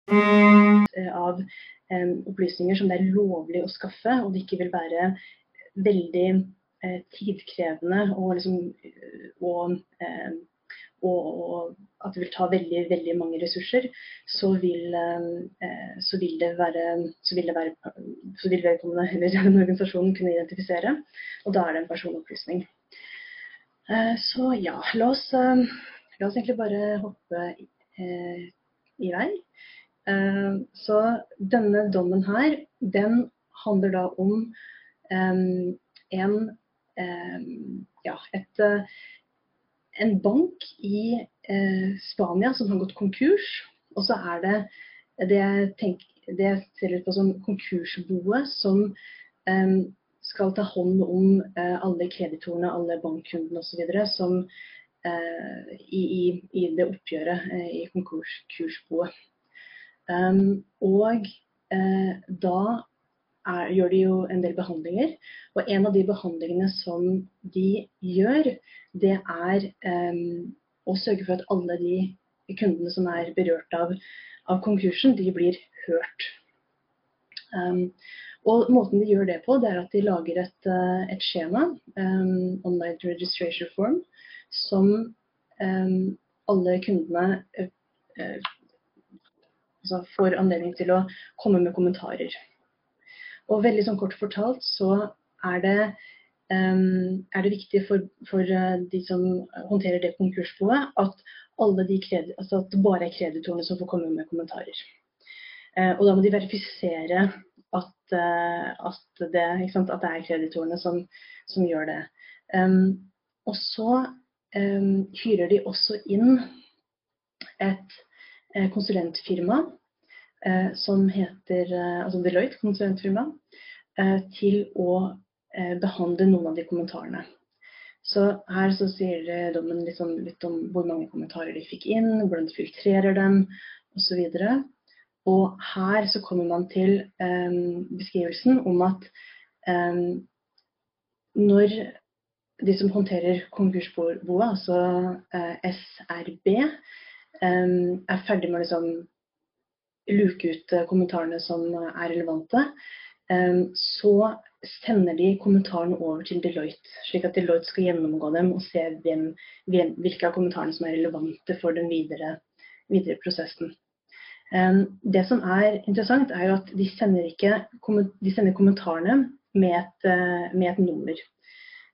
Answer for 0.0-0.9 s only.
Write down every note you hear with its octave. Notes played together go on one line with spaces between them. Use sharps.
G#3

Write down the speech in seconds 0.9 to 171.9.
av opplysninger som det er lovlig å skaffe, og det ikke vil være veldig tidkrevende og, liksom, og og, at det vil ta veldig, veldig mange ressurser, så vil, eh, så vil det være så vil det være så vil vedkommende eller den organisasjonen kunne identifisere. Og da er det en personopplysning. Eh, så ja, la oss, eh, la oss egentlig bare hoppe i vei. Så denne dommen her, den handler da om en ja, et en bank i eh, Spania som har gått konkurs. Og så er det det jeg, tenker, det jeg ser litt på som konkursboet som eh, skal ta hånd om eh, alle kreditorene, alle bankkundene osv. som eh, i, i, i, det oppgjøret eh, i konkursboet. Um, og da er, gjør de jo en del behandlinger. Og en av de behandlingene som de gjør, det er um, å sørge for at alle de kundene som er berørt av, av konkursen, de blir hørt. Um, og måten de gjør det på, det er at de lager et, uh, et skjema, um, online registration form, som alle kundene uh, uh, altså får anledning til å komme med kommentarer. Og veldig sånn kort fortalt så er det, um, er det viktig for, for, eh, de som håndterer det konkursboet, at, de altså at det bare er kreditorene som får komme med kommentarer. Uh, og da må de verifisere at, uh, at, det, sant, at det, er kreditorene som, som gjør det. Um, og så um, hyrer de også inn et konsulentfirma som heter eh, altså Deloitte konsulentfirmaet, eh, til å eh, behandle noen av de kommentarene. Så her så sier dommen liksom litt om hvor mange kommentarer de fikk inn, hvordan de filtrerer dem osv. Og, og her så kommer man til beskrivelsen om at når de som håndterer konkursboet, altså SRB, er ferdig med å liksom luke ut eh, kommentarene som er relevante, eh, så sender de kommentarene over til Deloitte, slik at Deloitte skal gjennomgå dem og se hvem, hvilke av kommentarene som er relevante for den videre, videre prosessen. Eh, det som er interessant, er jo at de sender, ikke, de sender kommentarene med et, med et, nummer.